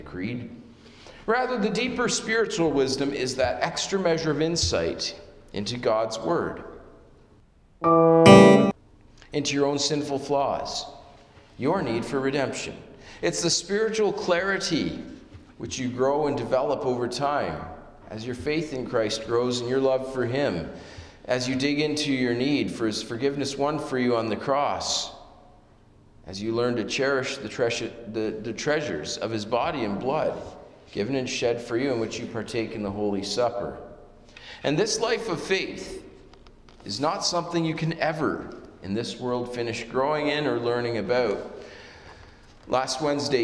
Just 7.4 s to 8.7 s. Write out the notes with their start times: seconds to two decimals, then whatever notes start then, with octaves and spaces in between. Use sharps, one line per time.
7.84 E3 D6
8.26 C#3 G3 A3 A#3